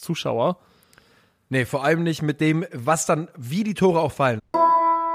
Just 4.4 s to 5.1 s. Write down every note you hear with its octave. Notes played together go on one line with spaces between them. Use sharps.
E4